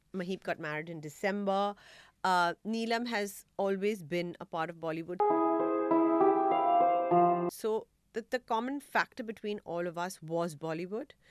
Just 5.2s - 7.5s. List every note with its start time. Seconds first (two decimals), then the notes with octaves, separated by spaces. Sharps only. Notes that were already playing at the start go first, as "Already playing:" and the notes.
Already playing: G#4
5.30 E4
5.59 C5
5.91 E4
6.20 G4
6.51 F5
6.80 C5
7.11 F3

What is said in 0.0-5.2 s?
Mahip got married in December. Uh, Neelam has always been a part of Bollywood.